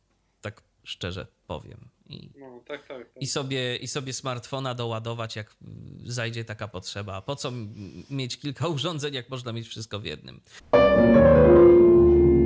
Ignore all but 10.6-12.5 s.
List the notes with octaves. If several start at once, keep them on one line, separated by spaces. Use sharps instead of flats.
C2 D5
A#2 F#3 A#3
D#2 C#5
C5
D#3 G#3 B4
F4
A#2 F4
F3 A3
D2
C#3 F3 A#3